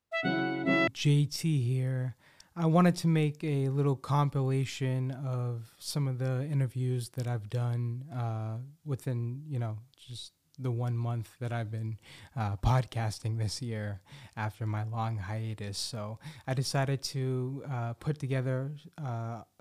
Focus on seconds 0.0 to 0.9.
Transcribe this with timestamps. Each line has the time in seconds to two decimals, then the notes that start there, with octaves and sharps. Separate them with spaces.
0.12 E5
0.23 C#3 F#3 C#4 E4 F#5
0.65 C#3 F#3 C#4 E4 E5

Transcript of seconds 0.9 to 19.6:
JT here. I wanted to make a little compilation of some of the interviews that I've done uh, within, you know, just the one month that I've been uh, podcasting this year after my long hiatus. So I decided to uh, put together uh,